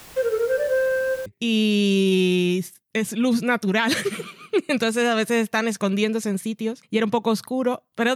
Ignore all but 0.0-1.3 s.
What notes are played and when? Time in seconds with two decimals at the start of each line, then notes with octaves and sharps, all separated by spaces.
0.16 C5
0.24 A#4
0.31 A4
0.39 A#4
0.48 C5
0.59 D5
0.69 C5